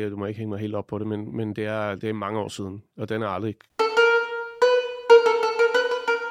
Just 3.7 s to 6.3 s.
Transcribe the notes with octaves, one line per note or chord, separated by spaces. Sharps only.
A4
A#4
B4
A#4
A4
A4
A#4
B4
B4
A#4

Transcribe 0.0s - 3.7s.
jeg du må ikke hænge mig helt op på det, men, men det, er, det er mange år siden, og den er aldrig